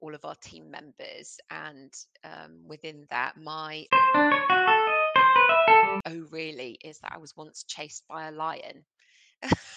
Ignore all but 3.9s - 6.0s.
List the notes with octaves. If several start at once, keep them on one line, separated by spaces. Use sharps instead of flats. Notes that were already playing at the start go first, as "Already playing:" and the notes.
C5
D4
C#5
F#4
A4
D#5
C5
B4
E5
A4
G3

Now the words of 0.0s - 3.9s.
all of our team members, and um, within that, my